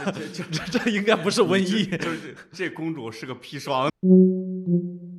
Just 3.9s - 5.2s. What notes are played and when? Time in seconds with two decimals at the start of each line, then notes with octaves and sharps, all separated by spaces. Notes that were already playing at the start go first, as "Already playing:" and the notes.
4.04 F#3
4.67 F3